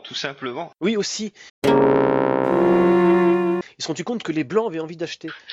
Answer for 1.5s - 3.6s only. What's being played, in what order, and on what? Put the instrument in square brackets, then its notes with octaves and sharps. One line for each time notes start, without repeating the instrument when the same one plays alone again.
[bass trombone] C2 [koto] C#3 A#3
[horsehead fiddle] F#3 F4